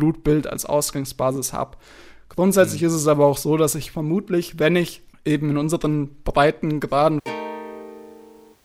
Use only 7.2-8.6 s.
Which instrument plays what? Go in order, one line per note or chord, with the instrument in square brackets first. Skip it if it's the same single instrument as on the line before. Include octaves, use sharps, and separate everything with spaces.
[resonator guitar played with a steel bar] A3 D#4 G4 A#4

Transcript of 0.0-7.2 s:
Blutbild als Ausgangsbasis habe. Grundsätzlich mhm. ist es aber auch so, dass ich vermutlich, wenn ich eben in unseren breiten Graden